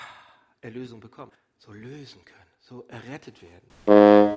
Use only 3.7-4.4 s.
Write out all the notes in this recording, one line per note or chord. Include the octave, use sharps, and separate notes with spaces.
G#2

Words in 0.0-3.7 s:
Erlösung bekommen, so lösen können, so errettet werden.